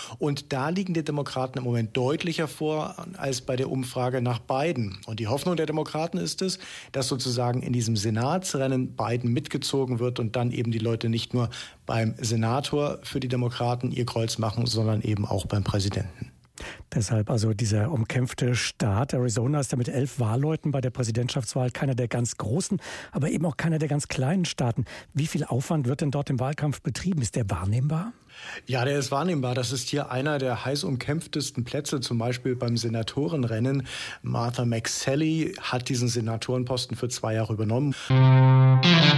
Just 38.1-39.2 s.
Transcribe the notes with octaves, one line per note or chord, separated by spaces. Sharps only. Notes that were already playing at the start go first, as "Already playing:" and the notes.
Already playing: C3
F3
E3
D3